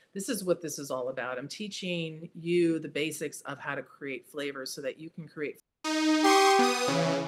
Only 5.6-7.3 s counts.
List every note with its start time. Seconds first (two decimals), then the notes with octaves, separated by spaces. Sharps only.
5.84 D#4
6.24 G4 C6 C#6 D#6
6.59 B3 D#6
6.87 C#3 E3 C#4